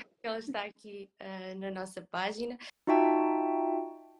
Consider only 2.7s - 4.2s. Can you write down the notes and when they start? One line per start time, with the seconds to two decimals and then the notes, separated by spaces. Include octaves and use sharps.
2.87 D#4 F4 F#4 E5 G5 A5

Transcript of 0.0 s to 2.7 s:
ela está aqui ah, na nossa página.